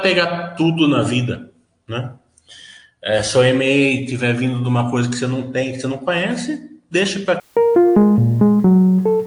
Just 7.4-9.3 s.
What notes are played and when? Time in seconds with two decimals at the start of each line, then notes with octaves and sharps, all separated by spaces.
7.57 A#4
7.76 F4
7.96 G#3
8.18 A#2
8.41 G#3
8.64 F#3
9.06 A4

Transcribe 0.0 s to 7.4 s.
pegar tudo na vida, né? É, se o e-mail estiver vindo de uma coisa que você não tem, que você não conhece, deixa para